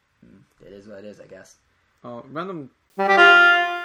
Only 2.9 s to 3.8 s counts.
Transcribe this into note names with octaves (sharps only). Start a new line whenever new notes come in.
G3
G4
F4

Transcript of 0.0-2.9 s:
mm, it is what it is, I guess. Uh, random